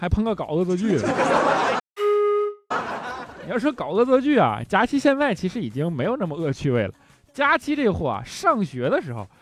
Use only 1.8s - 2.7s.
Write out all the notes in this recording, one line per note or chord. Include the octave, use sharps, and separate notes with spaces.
G#4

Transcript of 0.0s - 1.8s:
还碰个搞恶作剧的。